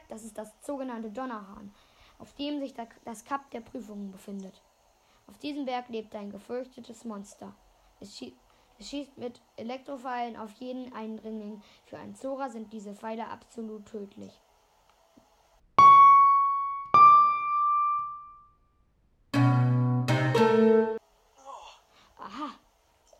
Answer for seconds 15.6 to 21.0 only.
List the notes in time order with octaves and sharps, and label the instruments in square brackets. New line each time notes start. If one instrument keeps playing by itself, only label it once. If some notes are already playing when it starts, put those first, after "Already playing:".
[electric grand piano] C#6
D6
[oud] B2 C#4
C3 D#4
A3 A4 A#4